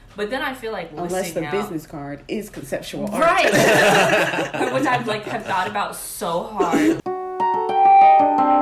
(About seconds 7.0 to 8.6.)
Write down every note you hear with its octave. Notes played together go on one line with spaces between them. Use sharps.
F#4
A#5
A4
G5
G4
D#5
D4
C4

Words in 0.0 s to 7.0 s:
But then I feel like unless the out- business card is conceptual art. Right, which I've like have thought about so hard.